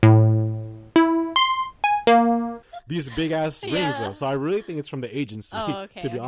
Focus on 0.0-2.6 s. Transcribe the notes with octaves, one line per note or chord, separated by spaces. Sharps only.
A2
E4
C6
G#5
A#3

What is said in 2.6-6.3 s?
these big ass rings Yeah. though so i really think it's from the agency Oh, okay, to be okay.